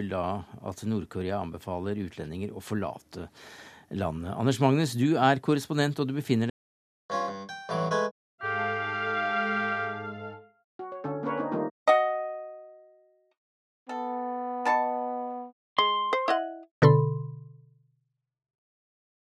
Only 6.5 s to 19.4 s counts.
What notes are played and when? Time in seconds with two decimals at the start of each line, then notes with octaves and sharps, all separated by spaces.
7.10 G2 C#4 F4
7.28 G2
7.49 G5
7.69 A1 G2 E3 F#3 D6
7.91 G#3 A3 B4 G#5
8.42 G#2 G#3 G4 A4 F5
10.79 F#4
10.92 C#5
11.04 D3 C#4 A4
11.23 A#3 C#4 D4 A#4 B4 C#5
11.38 C4 D4 D#4
11.52 D#3 G3 A3 A#3 D#4 F4
11.88 F#4 D#5
13.89 B3 A4
14.65 B2 A5 C#6
15.78 G#3 C6
16.13 C5
16.28 E4 D#5 F#5
16.82 B2 D3 A4 B5 C6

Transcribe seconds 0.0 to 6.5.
vel da at Nord-Korea anbefaler utlendinger å forlate landet. Anders Magnus, du er korrespondent og du befinner